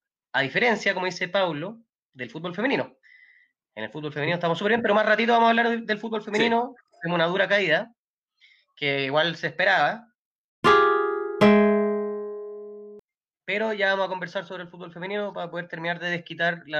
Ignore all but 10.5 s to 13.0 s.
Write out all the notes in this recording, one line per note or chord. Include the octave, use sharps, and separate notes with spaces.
F4 G4 G#4
G#3 E5 G5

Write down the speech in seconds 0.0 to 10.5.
a diferencia, como dice Pablo, del fútbol femenino. En el fútbol femenino estamos súper bien, pero más ratito vamos a hablar del, del fútbol femenino. Tenemos una dura caída, que igual se esperaba,